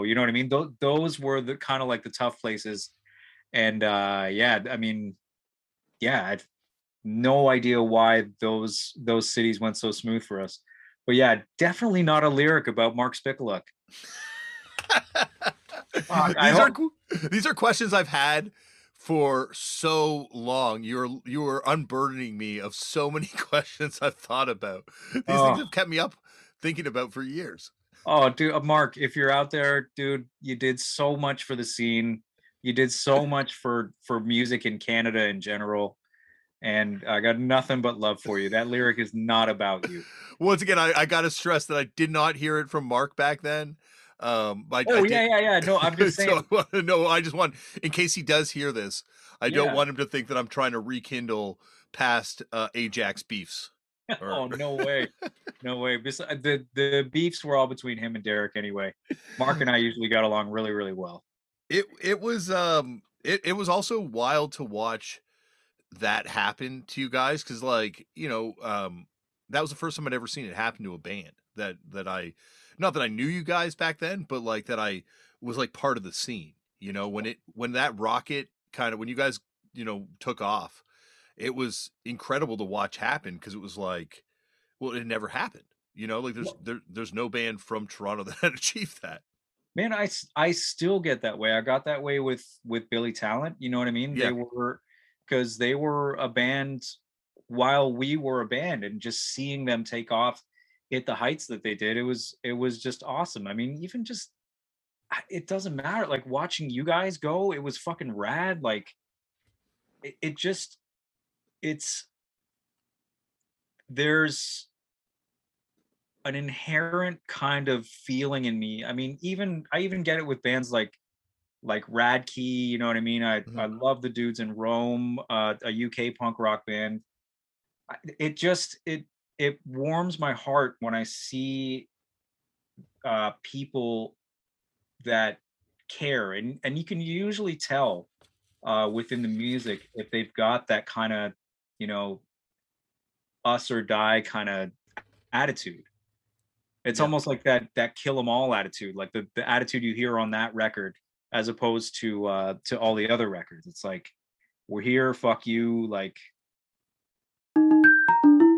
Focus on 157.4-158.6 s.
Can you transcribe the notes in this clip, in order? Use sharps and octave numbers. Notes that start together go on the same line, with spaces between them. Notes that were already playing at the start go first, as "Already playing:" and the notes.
D#4
D#4
G6
A#5
D4
E4